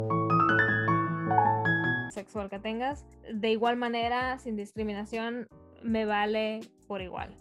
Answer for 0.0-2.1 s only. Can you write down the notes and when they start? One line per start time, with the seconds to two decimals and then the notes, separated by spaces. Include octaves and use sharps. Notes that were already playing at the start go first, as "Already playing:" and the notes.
Already playing: A2
0.10 E3 C#6
0.30 E3 D#6
0.40 E6
0.49 A2 F#6
0.59 A6
0.68 A2 G#6
0.87 E3 C#6
1.07 E3
1.26 A2 F#5
1.38 G#5
1.45 A2 A5
1.65 E3 G#6
1.84 B2 G#6